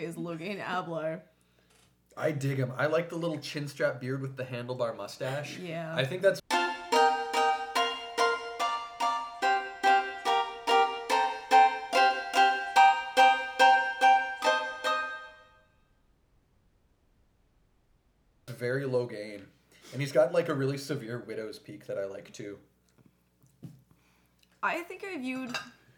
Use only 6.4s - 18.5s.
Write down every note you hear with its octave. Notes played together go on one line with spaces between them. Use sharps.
F4 C5 F5 A5
A#4 D#5 G5
A#4 D#5 G5
A#4 F5 C6
A#4 F5 C6
D5 F5 A#5
D5 F5 A#5
G4 C5 F5
G4 C5 F5
G4 A#4 F5 A#5
G4 A#4 F5 A#5
A4 C5 G5 A#5
A4 C5 G5 A#5
G4 C5 F5
G4 C5 F5
C5 G5 A#5 D#6
C5 G5 A#5 D#6
C5 G5 A#5
C5 G5 A#5
C5 D#5 A5 D#6
C5 D#5 A5 D#6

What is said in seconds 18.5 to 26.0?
very Logain. And he's got like a really severe widow's peak that I like too. I think I viewed